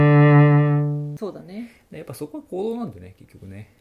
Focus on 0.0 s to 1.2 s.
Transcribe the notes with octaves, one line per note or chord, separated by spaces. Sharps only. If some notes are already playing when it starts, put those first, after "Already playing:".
Already playing: D3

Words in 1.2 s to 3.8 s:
そうだね。でやっぱそこは行動なんでね結局ね。